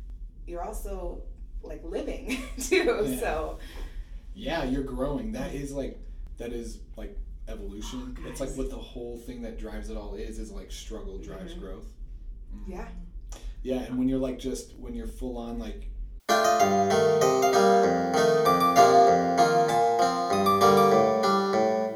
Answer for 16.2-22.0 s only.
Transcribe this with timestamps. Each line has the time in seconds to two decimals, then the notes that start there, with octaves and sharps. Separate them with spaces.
16.29 A3 D4 F4 G5
16.45 D#5
16.60 G2 F5
16.90 D#3 A3
17.21 C3 D#5
17.42 F5
17.53 G3 A#3 D#4
17.84 F2
18.14 D#3 A3 D#4
18.45 F2 D6
18.61 D6
18.76 C3 F3 A#3 D4 F5
19.07 F2
19.38 D#3 A#3 F4
19.69 A#2 A5
19.99 F3 C4
20.30 G2 D#6
20.46 D6
20.61 D3 G3 A#3 D6
20.77 D6
20.92 A2
21.23 G3 D4
21.53 A2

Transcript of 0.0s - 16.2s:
you're also like living too. Yeah. So, yeah, you're growing. That is like that is like evolution. Oh, It's like what the whole thing that drives it all is is like struggle drives Mhm. growth. Mhm. yeah. Yeah, and when you're like just when you're full on like